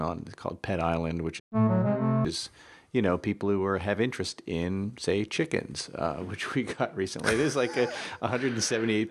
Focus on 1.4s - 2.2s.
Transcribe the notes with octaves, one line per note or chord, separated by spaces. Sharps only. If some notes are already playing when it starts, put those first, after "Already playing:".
A2 A3
F#3
C3 G#3
A3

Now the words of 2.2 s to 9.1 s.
is you know people who are have interest in say chickens, uh, which we got recently. There's like a 178